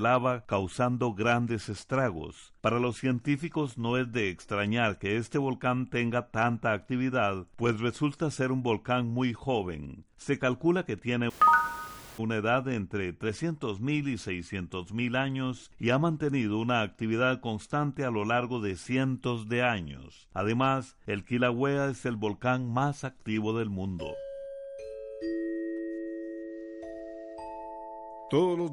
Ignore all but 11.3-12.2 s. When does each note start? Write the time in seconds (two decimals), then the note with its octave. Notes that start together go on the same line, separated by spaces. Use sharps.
11.41 D#6
11.47 A#5
11.53 F#6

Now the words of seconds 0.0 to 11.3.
lava causando grandes estragos. Para los científicos no es de extrañar que este volcán tenga tanta actividad, pues resulta ser un volcán muy joven. Se calcula que tiene